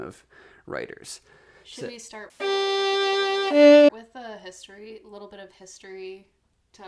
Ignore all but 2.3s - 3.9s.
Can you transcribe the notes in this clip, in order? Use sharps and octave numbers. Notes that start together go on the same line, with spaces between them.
G4
D4